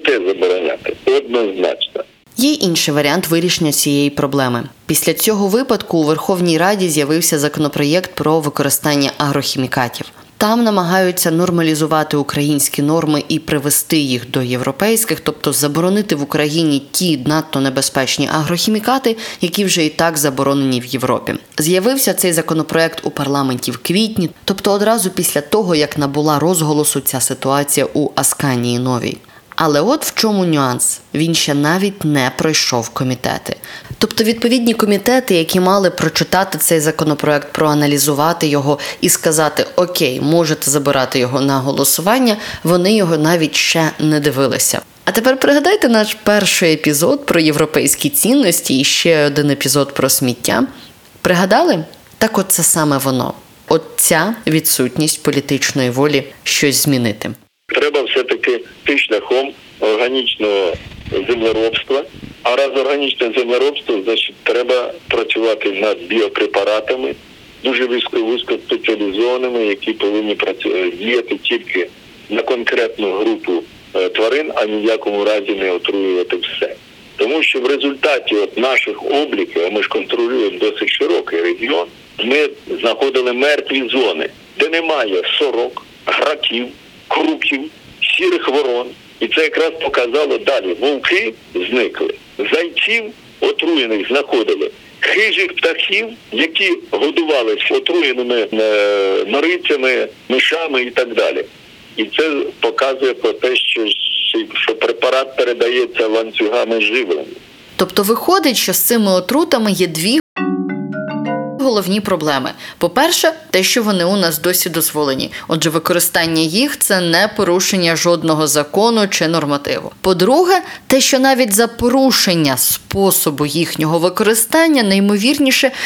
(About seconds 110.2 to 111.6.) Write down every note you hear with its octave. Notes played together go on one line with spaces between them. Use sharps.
F#3 G3 C#4 D4 F#4
D3 G#3
D#5 F6 F#6
D3 A3 D4
A#4 C5 F5 B5 F#6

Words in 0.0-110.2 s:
те забороняти. Однозначно. Є інший варіант вирішення цієї проблеми. Після цього випадку у Верховній Раді з'явився законопроєкт про використання агрохімікатів. Там намагаються нормалізувати українські норми і привести їх до європейських, тобто заборонити в Україні ті надто небезпечні агрохімікати, які вже і так заборонені в Європі. З'явився цей законопроект у парламенті в квітні, тобто одразу після того, як набула розголосу ця ситуація у Асканії Новій. Але от в чому нюанс: він ще навіть не пройшов комітети. Тобто відповідні комітети, які мали прочитати цей законопроект, проаналізувати його і сказати Окей, можете забирати його на голосування, вони його навіть ще не дивилися. А тепер пригадайте наш перший епізод про європейські цінності і ще один епізод про сміття. Пригадали? Так, от це саме воно. От ця відсутність політичної волі щось змінити. Треба все таки ти шляхом органічного землеробства. А раз органічне землеробство, значить треба працювати над біопрепаратами, дуже вузько спеціалізованими, які повинні працювати діяти тільки на конкретну групу е, тварин, а ні в якому разі не отруювати все. Тому що в результаті от наших обліків, а ми ж контролюємо досить широкий регіон, ми знаходили мертві зони, де немає сорок, граків, круків, сірих ворон. І це якраз показало далі. Вовки зникли, зайців отруєних знаходили, хижих птахів, які годувалися отруєними е, норицями, мишами і так далі. І це показує про те, що що препарат передається ланцюгами живлення. Тобто виходить, що з цими отрутами є дві